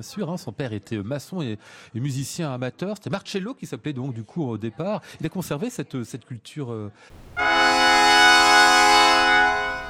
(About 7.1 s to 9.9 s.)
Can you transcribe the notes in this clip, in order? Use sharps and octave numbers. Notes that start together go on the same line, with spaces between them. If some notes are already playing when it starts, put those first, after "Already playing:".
C4 E4 G#4 F#5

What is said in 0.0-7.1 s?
sûr. Hein. Son père était maçon et, et musicien amateur. C'était Marcello qui s'appelait donc du coup au départ. Il a conservé cette, cette culture euh,